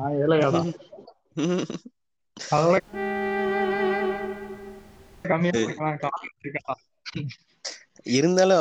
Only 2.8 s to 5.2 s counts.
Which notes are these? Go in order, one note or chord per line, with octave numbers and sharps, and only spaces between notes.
G#3 G4